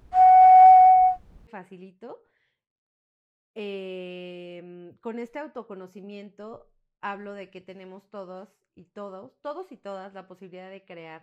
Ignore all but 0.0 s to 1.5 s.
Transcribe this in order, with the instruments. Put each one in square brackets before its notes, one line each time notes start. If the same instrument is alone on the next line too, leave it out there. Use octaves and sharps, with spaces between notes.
[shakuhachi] F#5